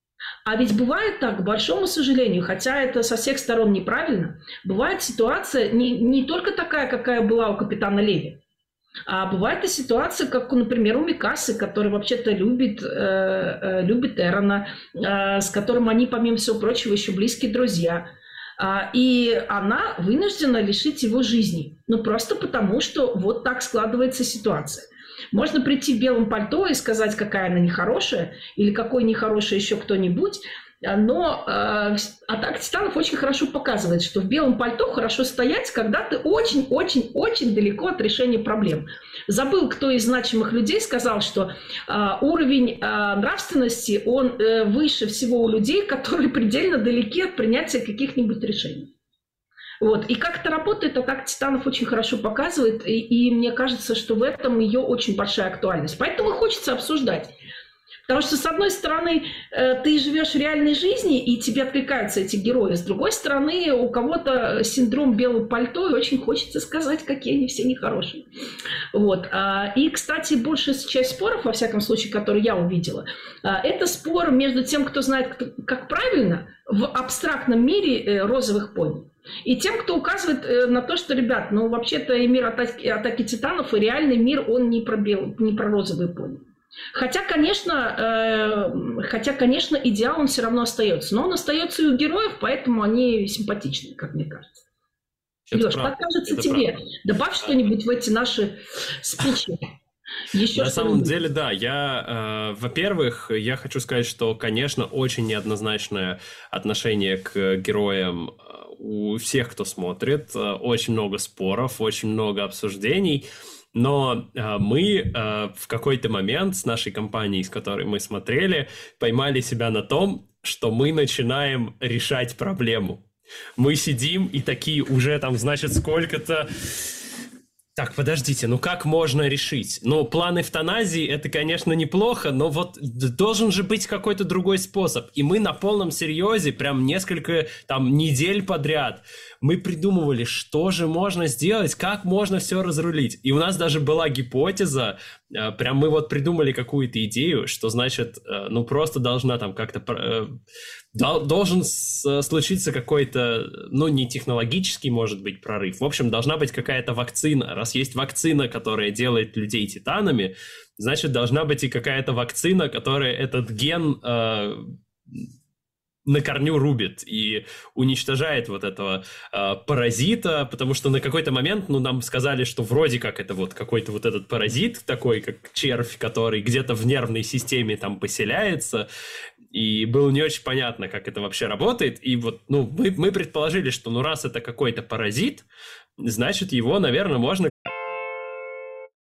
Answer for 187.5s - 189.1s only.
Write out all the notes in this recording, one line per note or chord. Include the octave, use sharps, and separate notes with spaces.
A4 C5 F5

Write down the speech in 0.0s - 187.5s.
А ведь бывает так, к большому сожалению, хотя это со всех сторон неправильно, бывает ситуация не, не только такая, какая была у капитана Леви, а бывает и ситуация, как, например, у Микасы, который вообще-то любит, э, э, любит Эрона, э, с которым они, помимо всего прочего, еще близкие друзья. А, и она вынуждена лишить его жизни. Ну, просто потому, что вот так складывается ситуация. Можно прийти в белом пальто и сказать, какая она нехорошая, или какой нехороший еще кто-нибудь, но э, атака титанов очень хорошо показывает, что в белом пальто хорошо стоять, когда ты очень-очень-очень далеко от решения проблем. Забыл, кто из значимых людей сказал, что э, уровень нравственности, он э, выше всего у людей, которые предельно далеки от принятия каких-нибудь решений. Вот. И как это работает, атака титанов очень хорошо показывает, и, и мне кажется, что в этом ее очень большая актуальность. Поэтому хочется обсуждать. Потому что, с одной стороны, э, ты живешь реальной жизни, и тебе откликаются эти герои. С другой стороны, у кого-то синдром белого пальто, и очень хочется сказать, какие они все нехорошие. Вот. А, и, кстати, большая часть споров, во всяком случае, которые я увидела, а, это спор между тем, кто знает, как правильно, в абстрактном мире э, розовых пони. И тем, кто указывает э, на то, что, ребят, ну, вообще-то и мир атаки, атаки титанов, и реальный мир, он не про, бел, не про розовые пони. Хотя, конечно, э, хотя, конечно, идеал он все равно остается. Но он остается и у героев, поэтому они симпатичны, как мне кажется. Это Леш, как кажется Это тебе? Правда. Добавь что-нибудь в эти наши спичи. Еще На самом деле, да, я, э, во-первых, я хочу сказать, что, конечно, очень неоднозначное отношение к героям э, у всех, кто смотрит, э, очень много споров, очень много обсуждений. Но э, мы э, в какой-то момент с нашей компанией, с которой мы смотрели, поймали себя на том, что мы начинаем решать проблему. Мы сидим и такие уже там, значит, сколько-то Так, подождите, ну как можно решить? Ну, план эвтаназии это, конечно, неплохо, но вот должен же быть какой-то другой способ. И мы на полном серьезе, прям несколько там недель подряд, мы придумывали, что же можно сделать, как можно все разрулить. И у нас даже была гипотеза, прям мы вот придумали какую-то идею, что значит, э, ну просто должна там как-то э, должен случиться какой-то, ну не технологический, может быть, прорыв. В общем, должна быть какая-то вакцина, раз есть вакцина, которая делает людей титанами, значит, должна быть и какая-то вакцина, которая этот ген э, на корню рубит и уничтожает вот этого э, паразита, потому что на какой-то момент, ну, нам сказали, что вроде как это вот какой-то вот этот паразит такой, как червь, который где-то в нервной системе там поселяется, и было не очень понятно, как это вообще работает, и вот, ну, мы, мы предположили, что, ну, раз это какой-то паразит, значит, его, наверное, можно